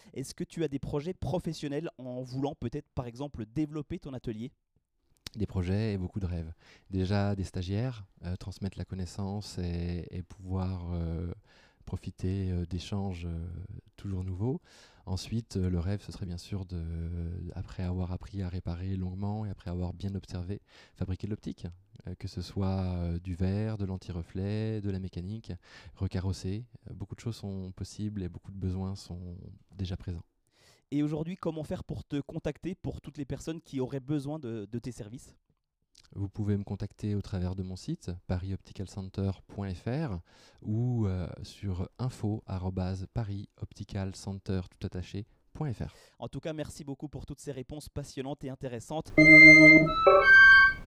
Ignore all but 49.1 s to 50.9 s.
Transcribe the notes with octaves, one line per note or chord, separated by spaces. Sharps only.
D#3 D#4 C7
E6
G4 C#5 D5
C#6 G6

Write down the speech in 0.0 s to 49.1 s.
Est-ce que tu as des projets professionnels en voulant peut-être par exemple développer ton atelier? Des projets et beaucoup de rêves. Déjà des stagiaires, euh, transmettre la connaissance et, pouvoir euh, profiter euh, d'échanges toujours nouveaux. Ensuite, le rêve, ce serait bien sûr, de, après avoir appris à réparer longuement et après avoir bien observé, fabriquer de l'optique, que ce soit euh, du verre, de l'anti-reflet, de la mécanique, recarrosser. Euh, Beaucoup de choses sont possibles et beaucoup de besoins sont déjà présents. Et aujourd'hui, comment faire pour te contacter pour toutes les personnes qui auraient besoin de, de tes services? Vous pouvez me contacter au travers de mon site parisopticalcenter.fr ou euh, sur En tout cas, merci beaucoup pour toutes ces réponses passionnantes et intéressantes.